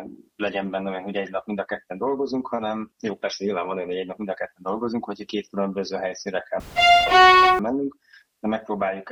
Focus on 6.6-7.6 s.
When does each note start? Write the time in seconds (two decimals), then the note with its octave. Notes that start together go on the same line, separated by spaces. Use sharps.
6.78 F5
7.10 F#4